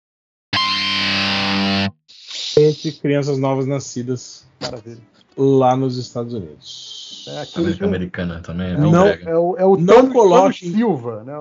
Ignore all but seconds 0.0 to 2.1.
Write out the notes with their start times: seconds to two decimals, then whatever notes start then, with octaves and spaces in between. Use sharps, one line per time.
0.54 G2 C6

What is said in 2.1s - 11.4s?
entre crianças novas nascidas Maravilha. lá nos Estados Unidos. É, aqui América Americana também é é, o, Não- brega. é o, é o Não Thanos, coloque- Thanos Silva, né?